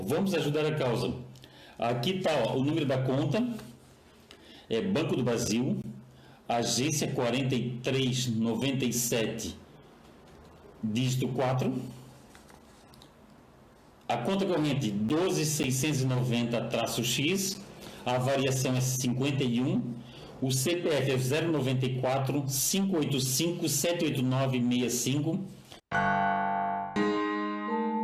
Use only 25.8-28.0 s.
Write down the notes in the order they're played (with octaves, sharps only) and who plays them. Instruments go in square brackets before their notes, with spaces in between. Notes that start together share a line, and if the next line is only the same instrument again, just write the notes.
[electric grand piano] G1 C#6 F#6 [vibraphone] F5 G5 A5
[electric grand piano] G#3 D#4 [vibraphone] C6
[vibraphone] A3 A#4 A5